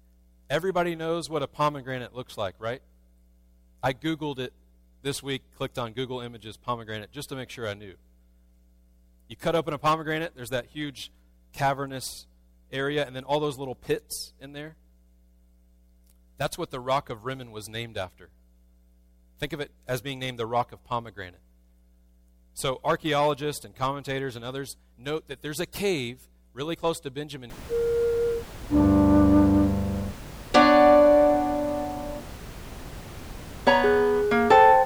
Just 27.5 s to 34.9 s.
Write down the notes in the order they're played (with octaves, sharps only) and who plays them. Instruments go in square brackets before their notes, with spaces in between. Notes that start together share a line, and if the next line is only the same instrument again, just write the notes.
[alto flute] A#4
[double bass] D2 G2 [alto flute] D4
[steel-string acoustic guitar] B3 D4 C#5 D5 F#5
[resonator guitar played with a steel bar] B3 C#5 A#5
[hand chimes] G#4 F#6
[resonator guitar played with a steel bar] A#3
[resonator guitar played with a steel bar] A4 [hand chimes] C5 G5 A6